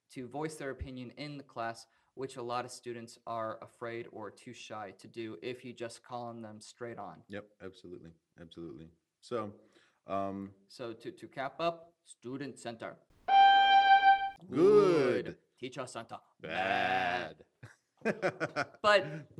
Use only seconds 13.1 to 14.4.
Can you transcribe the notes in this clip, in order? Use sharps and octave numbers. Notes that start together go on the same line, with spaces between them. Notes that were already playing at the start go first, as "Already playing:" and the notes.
G5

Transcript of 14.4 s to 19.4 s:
Good. Teacher center. bad. But